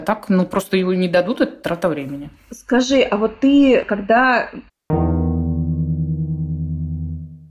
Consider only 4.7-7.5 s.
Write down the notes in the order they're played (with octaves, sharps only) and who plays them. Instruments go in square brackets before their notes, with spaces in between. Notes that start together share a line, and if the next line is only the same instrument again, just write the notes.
[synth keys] E2 D#3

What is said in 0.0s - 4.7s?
А так, ну, просто его не дадут, это трата времени. Скажи, а вот ты, когда